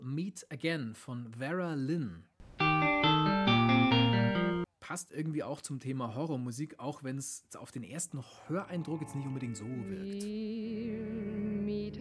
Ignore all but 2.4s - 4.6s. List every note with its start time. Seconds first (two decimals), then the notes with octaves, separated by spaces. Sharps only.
2.60 D#3 G4
2.82 D4
3.03 D#3 A4
3.26 G3
3.47 A#2 G4
3.69 C4
3.91 A#2 A#4
4.13 G3
4.35 F3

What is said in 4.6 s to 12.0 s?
Passt irgendwie auch zum Thema Horrormusik, auch wenn es auf den ersten Höreindruck jetzt nicht unbedingt so wirkt. We'll meet